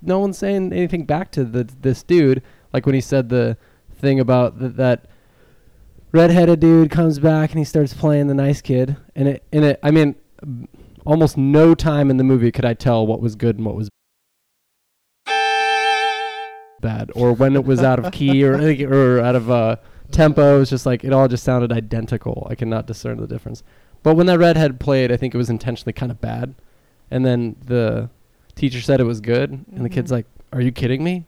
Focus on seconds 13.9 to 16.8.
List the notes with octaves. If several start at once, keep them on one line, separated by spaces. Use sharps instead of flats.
A4 G5